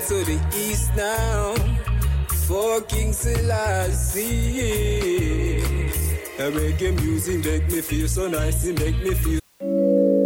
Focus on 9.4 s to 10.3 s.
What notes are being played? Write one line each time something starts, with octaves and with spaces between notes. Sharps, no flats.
G3 C#4 E4 C#5
B4
A4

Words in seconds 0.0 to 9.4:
to the east now, for King Selassie. A reggae music make me feel so nice, it make me feel